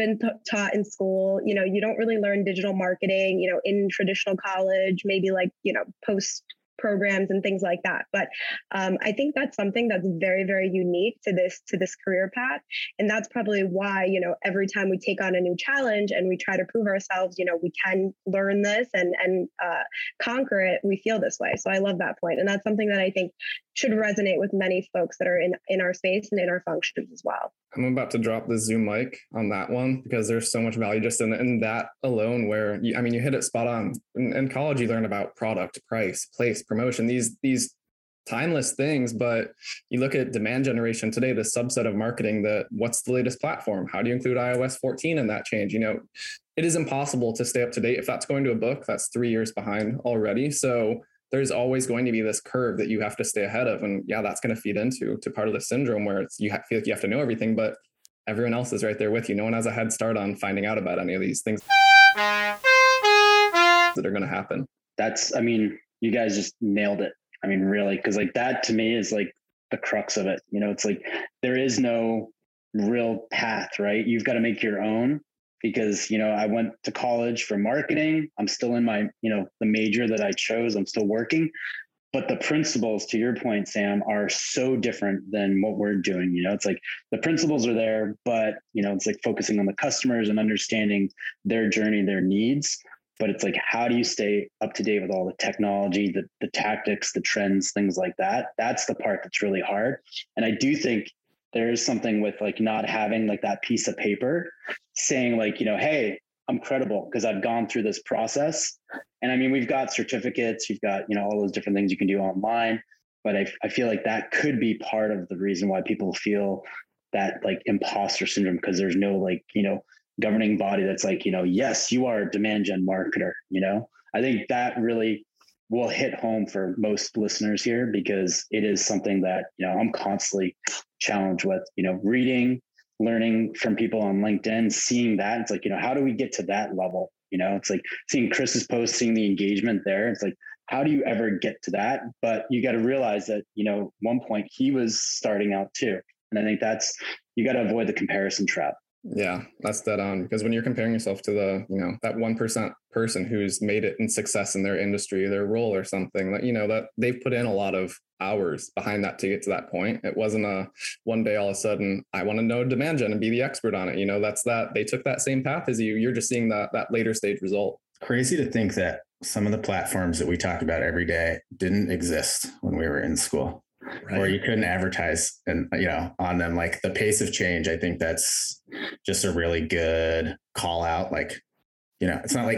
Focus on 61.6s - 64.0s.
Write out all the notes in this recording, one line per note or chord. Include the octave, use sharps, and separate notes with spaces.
G5
G#3
C5
G#4
F4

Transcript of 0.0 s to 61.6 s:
been t- taught in school. You know you don't really learn digital marketing you know in traditional college maybe like you know post programs and things like that. But um, I think that's something that's very, very unique to this to this career path, and that's probably why you know every time we take on a new challenge and we try to prove ourselves, you know, we can learn this and and uh, conquer it. We feel this way. So I love that point, and that's something that I think should resonate with many folks that are in in our space and in our functions as well. I'm about to drop the Zoom mic on that one because there's so much value just in, in that alone. Where you, I mean, you hit it spot on. In, in college, you learn about product, price, place, promotion. These these timeless things but you look at demand generation today the subset of marketing that what's the latest platform how do you include ios 14 in that change you know it is impossible to stay up to date if that's going to a book that's three years behind already so there's always going to be this curve that you have to stay ahead of. And yeah, that's going to feed into to part of the syndrome where it's you feel like you have to know everything, but everyone else is right there with you. No one has a head start on finding out about any of these things